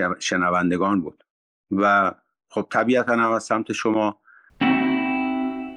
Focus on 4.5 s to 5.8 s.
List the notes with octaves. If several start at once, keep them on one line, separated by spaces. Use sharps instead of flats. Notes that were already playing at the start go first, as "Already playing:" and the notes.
C4 D#4 E4 F#4 F#5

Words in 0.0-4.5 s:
شنوندگان بود. و خب طبیعتا هم از سمت شما